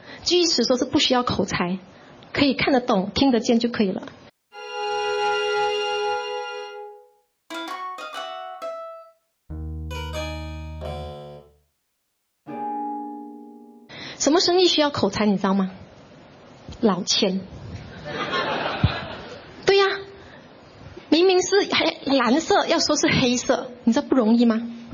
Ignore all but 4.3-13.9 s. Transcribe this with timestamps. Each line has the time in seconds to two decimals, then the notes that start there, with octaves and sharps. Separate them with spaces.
4.57 G#4 B4 F6
7.50 E4 F5
7.68 F#4 C#6
7.98 D#5 F5
8.13 F#4 E5 F#5 D6
8.62 E5
9.50 D#2
9.91 A#4 B4
10.13 D#4 D5 G#5
10.82 D2 D3
12.46 A#3 B3 D4 G4 G#4 D5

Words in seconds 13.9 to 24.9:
什么生意需要口才，你知道吗？老千。对呀，明明是黑蓝色，要说是黑色，你知道不容易吗？